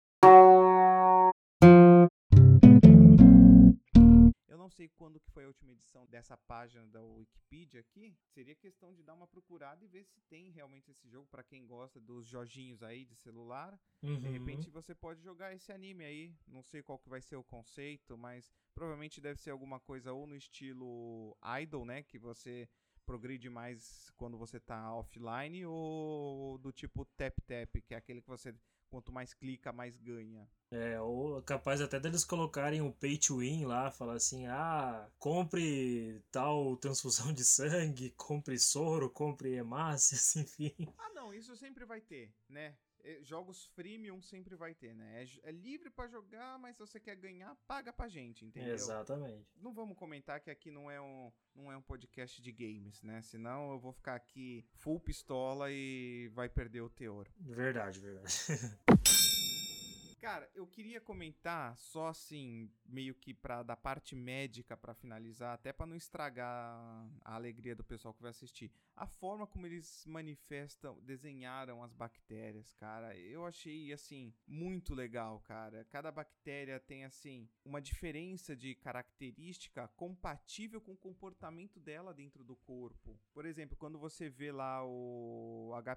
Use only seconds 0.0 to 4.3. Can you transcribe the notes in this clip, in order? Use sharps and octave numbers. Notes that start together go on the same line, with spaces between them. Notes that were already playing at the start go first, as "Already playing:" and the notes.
F#3
F3
G2 C3
A2 C3 G#3 B3
E2 D#3 F3 A3
A#1 F#3 A#3 C4
D#1 A#3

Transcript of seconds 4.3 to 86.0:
Eu não sei quando que foi a última edição dessa página da Wikipedia aqui. Seria questão de dar uma procurada e ver se tem realmente esse jogo para quem gosta dos joginhos aí de celular. Uhum. De repente você pode jogar esse anime aí. Não sei qual que vai ser o conceito, mas provavelmente deve ser alguma coisa ou no estilo idol, né, que você progride mais quando você tá offline ou do tipo tap tap, que é aquele que você quanto mais clica, mais ganha. É, ou capaz até deles colocarem o pay to win lá, falar assim: ah, compre tal transfusão de sangue, compre soro, compre hemácias, enfim. Ah, não, isso sempre vai ter, né? Jogos freemium sempre vai ter, né? É, é livre para jogar, mas se você quer ganhar, paga pra gente, entendeu? Exatamente. Não vamos comentar que aqui não é um, não é um podcast de games, né? Senão eu vou ficar aqui full pistola e vai perder o teor. Verdade, verdade. Cara, eu queria comentar só assim, meio que para da parte médica para finalizar, até para não estragar a alegria do pessoal que vai assistir. A forma como eles manifestam, desenharam as bactérias, cara, eu achei assim muito legal, cara. Cada bactéria tem assim uma diferença de característica compatível com o comportamento dela dentro do corpo. Por exemplo, quando você vê lá o H.